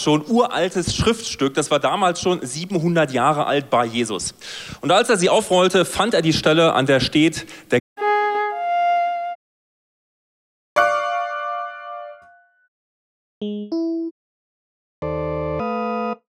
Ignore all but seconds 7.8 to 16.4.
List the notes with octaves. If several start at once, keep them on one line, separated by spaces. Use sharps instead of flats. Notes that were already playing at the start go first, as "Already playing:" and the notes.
G#4
F5
D5 F5 C#6 D6 F#6
G#3
E4
D#2 A4 C5 D5
A3 B4 F5 D#6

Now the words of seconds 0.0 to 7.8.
schon uraltes Schriftstück, das war damals schon 700 Jahre alt bei Jesus. Und als er sie aufrollte, fand er die Stelle, an der steht, der